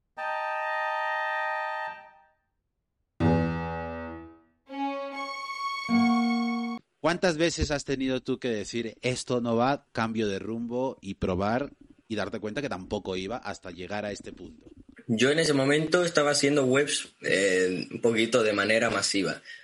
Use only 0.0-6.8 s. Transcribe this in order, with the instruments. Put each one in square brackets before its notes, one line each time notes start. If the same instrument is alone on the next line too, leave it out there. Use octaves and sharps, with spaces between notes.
[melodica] D#5 G5 A5 A#5
[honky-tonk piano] E2
[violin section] C#4
C#6
[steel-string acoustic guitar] A#3 F#5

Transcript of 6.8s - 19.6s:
¿Cuántas veces has tenido tú que decir esto no va, cambio de rumbo y probar y darte cuenta que tampoco iba hasta llegar a este punto? Yo en ese momento estaba haciendo webs eh, un poquito de manera masiva.